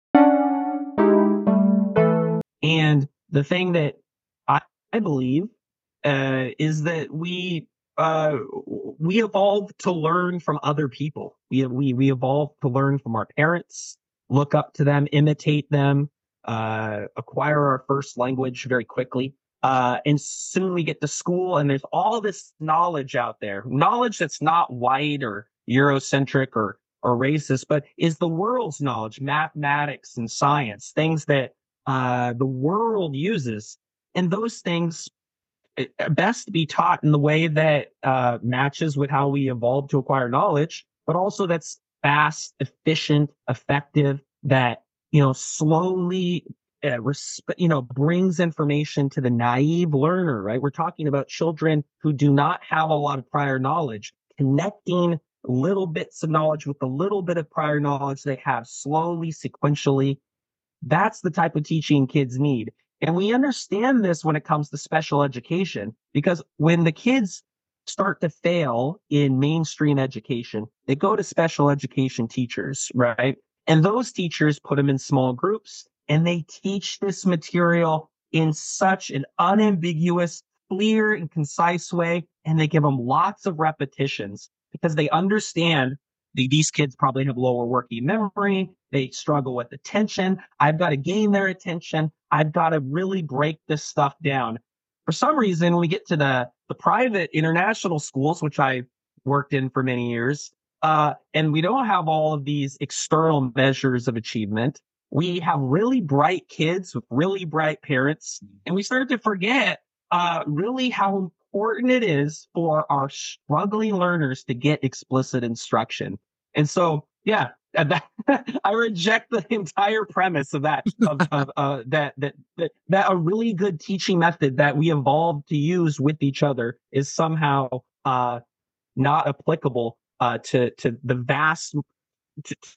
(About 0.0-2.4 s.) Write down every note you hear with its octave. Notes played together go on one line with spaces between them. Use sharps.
C#4 D4 D5 F#5
G#3 D#4 E4 G4
G3 A3
E3 A3 A4 B4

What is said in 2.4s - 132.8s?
And the thing that I, I believe uh, is that we uh, we evolved to learn from other people. We we we evolved to learn from our parents, look up to them, imitate them, uh, acquire our first language very quickly. Uh, and soon we get to school and there's all this knowledge out there, knowledge that's not white or Eurocentric or or racist, but is the world's knowledge, mathematics and science, things that uh, the world uses. And those things eh, best be taught in the way that uh, matches with how we evolved to acquire knowledge, but also that's fast, efficient, effective, that, you know, slowly, uh, resp- you know, brings information to the naive learner, right? We're talking about children who do not have a lot of prior knowledge, connecting little bits of knowledge with a little bit of prior knowledge they have slowly, sequentially. That's the type of teaching kids need. And we understand this when it comes to special education, because when the kids start to fail in mainstream education, they go to special education teachers, right? And those teachers put them in small groups and they teach this material in such an unambiguous, clear and concise way. And they give them lots of repetitions because they understand the, these kids probably have lower working memory. They struggle with attention. I've got to gain their attention. I've got to really break this stuff down. For some reason, when we get to the, the private international schools, which I worked in for many years, uh, and we don't have all of these external measures of achievement. We have really bright kids with really bright parents, and we start to forget uh, really how important it is for our struggling learners to get explicit instruction. And so, yeah, that, I reject the entire premise of that, of, of uh, that, that, that, that a really good teaching method that we evolved to use with each other is somehow, uh, not applicable, uh, to, to the vast, to,